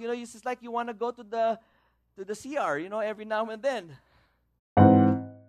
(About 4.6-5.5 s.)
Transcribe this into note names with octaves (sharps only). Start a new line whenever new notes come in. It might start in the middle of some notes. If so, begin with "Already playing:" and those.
G#2 E3 C4 F#5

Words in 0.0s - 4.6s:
You know, it's just like you want to go to the to the CR, you know, every now and then.